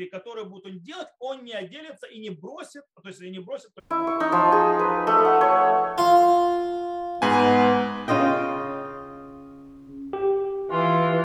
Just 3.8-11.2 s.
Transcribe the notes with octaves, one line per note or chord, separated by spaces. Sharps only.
E4
C#6
D#4
F3
G#4
B4
A3
F#5
C#5
F4
G#2 B3 G#5
C#3 F4 D#5 G5
G4
E3 F4